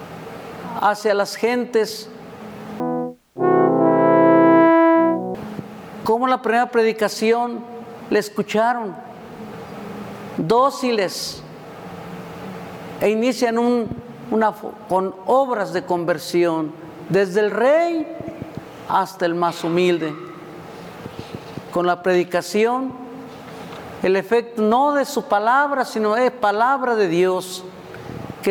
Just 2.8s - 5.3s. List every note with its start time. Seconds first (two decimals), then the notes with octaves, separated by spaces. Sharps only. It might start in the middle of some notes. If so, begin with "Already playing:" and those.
Already playing: E3 B3
3.38 C3 E3 A3 C4 F#4
3.77 E4
4.95 B2 F#3 B3